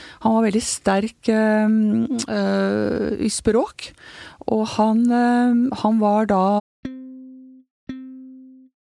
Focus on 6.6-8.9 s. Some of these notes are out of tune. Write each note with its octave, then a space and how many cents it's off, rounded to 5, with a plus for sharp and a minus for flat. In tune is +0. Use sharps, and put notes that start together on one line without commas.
C4 -15
C4 -10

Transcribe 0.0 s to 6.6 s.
han var veldig sterk um, uh, i språk. Og han, han, var da